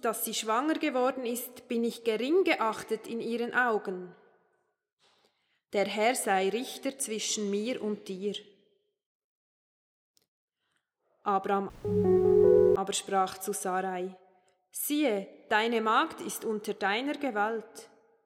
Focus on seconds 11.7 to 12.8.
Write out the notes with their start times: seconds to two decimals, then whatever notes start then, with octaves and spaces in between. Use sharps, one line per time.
11.85 G#2 F#3 G#4
12.04 F#4
12.25 G#4
12.44 B4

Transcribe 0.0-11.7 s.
dass sie schwanger geworden ist, bin ich gering geachtet in ihren Augen. Der Herr sei Richter zwischen mir und dir. Abraham